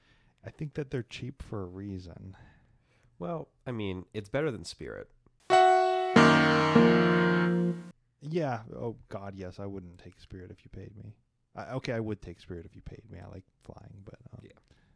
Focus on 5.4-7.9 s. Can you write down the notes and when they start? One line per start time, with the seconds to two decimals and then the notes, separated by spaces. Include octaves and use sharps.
5.50 F#4 E5 F#5
6.16 F#2 D#3 A#3 D6
6.76 F3 A#3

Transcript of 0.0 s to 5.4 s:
I think that they're cheap for a reason. Well, I mean, it's better than Spirit.